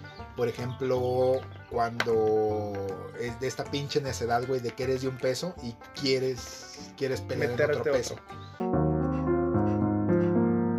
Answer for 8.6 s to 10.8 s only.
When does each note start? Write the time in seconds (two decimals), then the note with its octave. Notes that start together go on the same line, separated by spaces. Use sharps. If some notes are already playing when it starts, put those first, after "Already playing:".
Already playing: F#3 A#3
8.73 D#2
9.00 C4
9.27 F4
9.54 G#2
9.82 G#2
10.09 F3
10.35 A#3